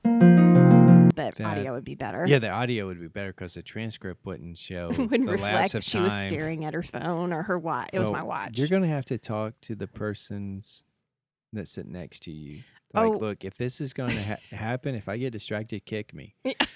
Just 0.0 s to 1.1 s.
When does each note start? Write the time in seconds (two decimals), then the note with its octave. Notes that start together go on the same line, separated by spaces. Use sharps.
0.05 A#3
0.20 F3
0.37 D#4
0.55 C3
0.71 A#3
0.88 F3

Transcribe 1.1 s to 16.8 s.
but That- audio would be better. Yeah, the audio would be better because the transcript wouldn't show wouldn't reflect she was staring at her phone or her watch. It was my oh, watch. You're going to have to talk to the persons that sit next to you. Like, Oh. look, if this is going to ha- happen, if I get distracted, kick me.